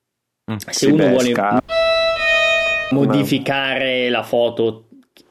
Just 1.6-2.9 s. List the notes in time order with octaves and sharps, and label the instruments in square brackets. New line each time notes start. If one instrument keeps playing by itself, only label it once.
[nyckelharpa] E5
D#5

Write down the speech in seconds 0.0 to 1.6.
Mm. Se Sì, uno beh, vuole scarma.